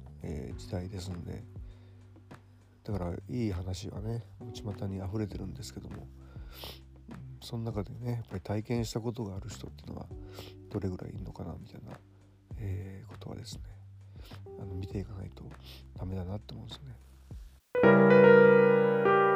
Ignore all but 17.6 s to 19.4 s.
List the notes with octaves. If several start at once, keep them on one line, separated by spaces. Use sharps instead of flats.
B4
C#3 G3 C#4 E4 A#4
A#4
B4
A#4
G4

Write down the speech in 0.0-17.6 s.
えー、時代ですんで。だからいい話はね巷に溢れてるんですけどもその中でねやっぱり体験したことがある人っていうのはどれぐらいいるのかなみたいな、えー、ことはですねあの見ていかないとダメだなって思うんですよね。